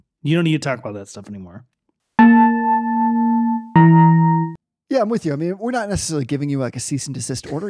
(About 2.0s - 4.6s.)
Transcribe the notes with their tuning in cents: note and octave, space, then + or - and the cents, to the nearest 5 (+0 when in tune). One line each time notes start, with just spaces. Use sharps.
A#3 -5 A5 +0
E3 +0 A#5 +0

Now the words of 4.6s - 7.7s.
Yeah, I'm with you. I mean, we're not necessarily giving you like a cease and desist order.